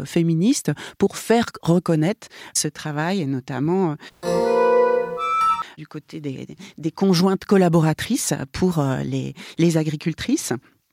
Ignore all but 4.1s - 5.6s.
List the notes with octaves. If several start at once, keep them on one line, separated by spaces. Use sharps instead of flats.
F3 A#3 G4
B4
D6 E6
A#5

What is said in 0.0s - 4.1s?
féministe pour faire reconnaître ce travail, et notamment